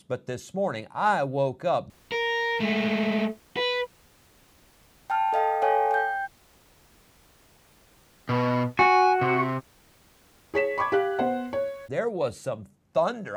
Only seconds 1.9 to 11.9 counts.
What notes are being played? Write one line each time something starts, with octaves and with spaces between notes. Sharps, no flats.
A#4
G#3 A3
B4
G5 A5 F6
A4 D#5 F5 G5
A4 C#5 F5 G5 G#5
G5 G6
B2
F#4 G#5
C3
G#4 C#5 B6 E7
B5 C#6 D6 G#6
G4 F5 F#6
B3 C5 F#5
C#5